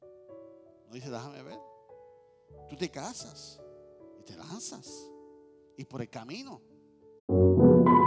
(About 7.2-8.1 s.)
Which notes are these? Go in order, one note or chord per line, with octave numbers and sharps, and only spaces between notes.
F#2
F3 G#3 B3
B5